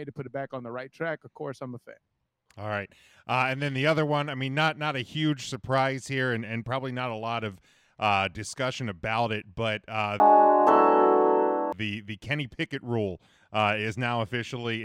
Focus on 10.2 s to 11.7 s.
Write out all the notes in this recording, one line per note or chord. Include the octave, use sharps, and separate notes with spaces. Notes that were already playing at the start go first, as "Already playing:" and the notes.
Already playing: G#3 D4 F#4
F#3 B3 E4 A4